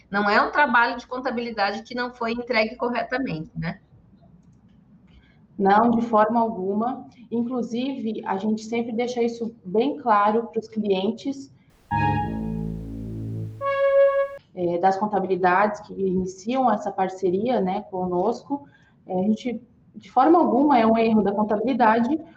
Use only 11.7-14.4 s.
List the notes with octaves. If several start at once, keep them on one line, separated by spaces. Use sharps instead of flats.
D2 G#2 G#5 A#5
A1
C#5